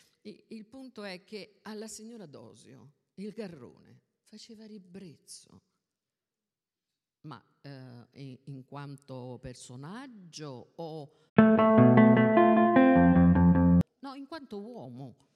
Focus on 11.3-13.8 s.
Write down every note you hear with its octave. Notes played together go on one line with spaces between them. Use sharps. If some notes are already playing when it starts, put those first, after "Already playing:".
A3
A3
B2
A3
A3
F4
F4
C4
F2
F2
F2
F2